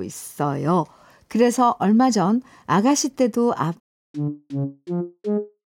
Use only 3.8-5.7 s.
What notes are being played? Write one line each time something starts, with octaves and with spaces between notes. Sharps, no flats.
D3
C#3
F3
G#3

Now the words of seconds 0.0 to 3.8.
있어요. 그래서 얼마 전 아가씨 때도